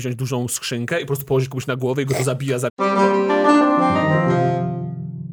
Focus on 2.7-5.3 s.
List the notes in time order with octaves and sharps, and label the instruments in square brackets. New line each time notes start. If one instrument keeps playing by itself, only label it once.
[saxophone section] G3 [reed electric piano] C4
[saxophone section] G3 [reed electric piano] A#3
[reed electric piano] C4
[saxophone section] G3
[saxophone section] D4 [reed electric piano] F4
[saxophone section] D4 [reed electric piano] D#4
[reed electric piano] C4 [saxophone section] D4
[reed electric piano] F3 [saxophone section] C4
[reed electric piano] G2
[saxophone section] D#4
[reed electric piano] D#3
[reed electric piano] F3 [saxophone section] C4
[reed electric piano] C3 [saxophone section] F3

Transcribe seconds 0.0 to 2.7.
wziąć dużą skrzynkę i po prostu położyć komuś na głowę i go to zabija za